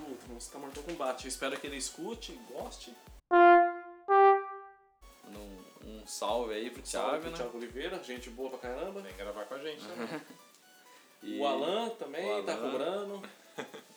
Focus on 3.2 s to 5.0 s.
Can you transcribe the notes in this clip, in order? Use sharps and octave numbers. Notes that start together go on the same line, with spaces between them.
F4
G4